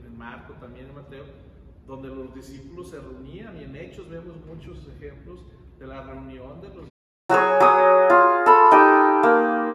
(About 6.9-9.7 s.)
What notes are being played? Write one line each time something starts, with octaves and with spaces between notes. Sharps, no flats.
F#3 F#4 G#4 C#5
F#3 D#6
F4
A4 B5
D#4 G4 D#5 G5
A#3